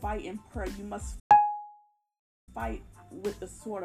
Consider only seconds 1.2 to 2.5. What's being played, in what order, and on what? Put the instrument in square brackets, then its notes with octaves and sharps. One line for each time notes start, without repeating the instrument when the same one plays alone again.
[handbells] G#5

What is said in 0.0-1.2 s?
fight in prayer. You must